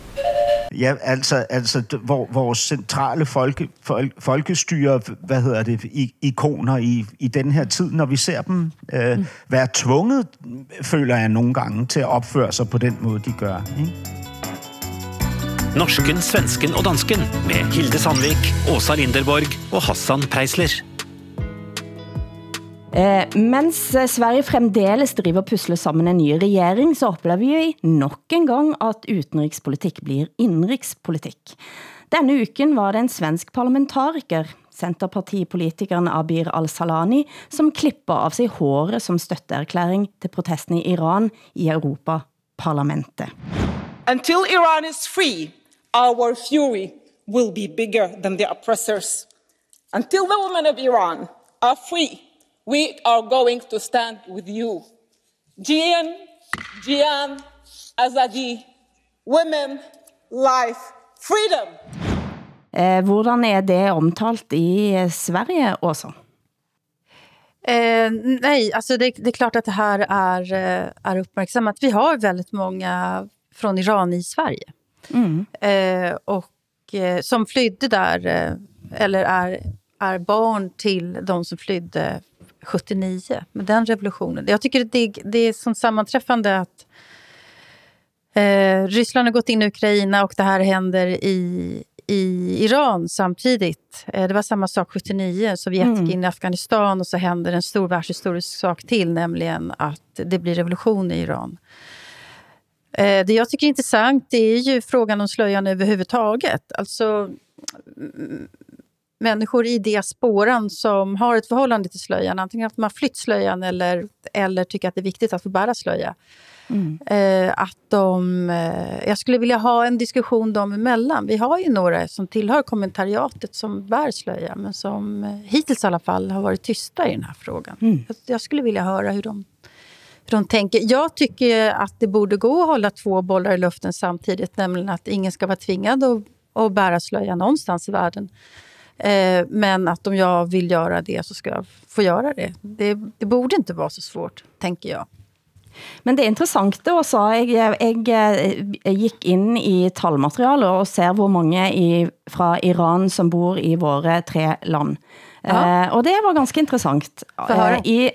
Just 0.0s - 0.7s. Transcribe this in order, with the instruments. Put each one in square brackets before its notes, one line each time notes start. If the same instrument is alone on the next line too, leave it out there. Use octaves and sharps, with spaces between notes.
[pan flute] C#5
[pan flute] D5 [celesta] F5
[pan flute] D5
D5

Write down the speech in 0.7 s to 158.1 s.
Ja, altså, altså hvor vores centrale folke, folk, folkestyre, hvad hedder det, ikoner i, i den her tid, når vi ser dem øh, mm. være tvunget, føler jeg nogle gange, til at opføre sig på den måde, de gør. Ikke? Norsken, svensken og dansken med Hilde Sandvik, Åsa Linderborg og Hassan Preisler. Eh, mens eh, Sverige fremdeles driver pusle sammen en ny regering, så oplever vi nok en gang at utenrikspolitik blir indenrikspolitik. Denne uken var det en svensk parlamentariker, Centerpartipolitikeren Abir al-Salani, som klipper av sig håret som støtteerklæring til protesten i Iran i Europa-parlamentet. Until Iran is free, our fury will be bigger than the oppressors. Until the women of Iran are free, we are going to stand with you. Jian, Jian, Azadi, women, life, freedom. Eh, hvordan er det omtalt i Sverige også? Eh, nej, alltså det, det är klart att det här är, eh, är uppmärksammat. Vi har väldigt många från Iran i Sverige. Mm. Eh, och eh, som flydde där, eh, eller är, är barn till de som flydde 79, med den revolutionen. Jag tycker det, det är som sammanträffande att eh, Ryssland har gått in i Ukraina och det här händer i, i Iran samtidigt. Eh, det var samma sak 79, Sovjet mm. gick in i Afghanistan och så händer en stor världshistorisk sak till, nämligen att det blir revolution i Iran. Eh, det jag tycker är intressant det är ju frågan om slöjan överhuvudtaget. Alltså, människor i diasporan som har ett förhållande till slöjan. Antingen att man flytt slöjan eller, eller tycker att det är viktigt att få bära slöja. Mm. Eh, att de, eh, jag skulle vilja ha en diskussion dem emellan. Vi har ju några som tillhör kommentariatet som bär slöja men som eh, hittills i alla fall har varit tysta i den här frågan. Mm. Jag, jag skulle vilja höra hur de, hur de tänker. Jag tycker att det borde gå att hålla två bollar i luften samtidigt. Nämligen att ingen ska vara tvingad att, att bära slöja någonstans i världen. Eh, men att om jag vill göra det så ska jag få göra det. Det, det borde inte vara så svårt, tänker jag. Men det er interessant det også. Jeg, jeg, gik ind i talmaterialet og ser hvor mange i, fra Iran som bor i våre tre land. Ja. Eh, og det var ganske interessant. Eh, I